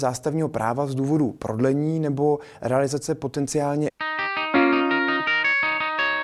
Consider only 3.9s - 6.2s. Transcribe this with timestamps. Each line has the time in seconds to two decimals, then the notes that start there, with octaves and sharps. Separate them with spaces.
4.01 D#4
4.19 G4
4.37 D#4
4.54 A#3 C#4 F4
4.73 D#4
4.91 A#4
5.08 D#4
5.27 A#4
5.44 C#5
5.63 D#4
5.80 D#4
5.99 C#5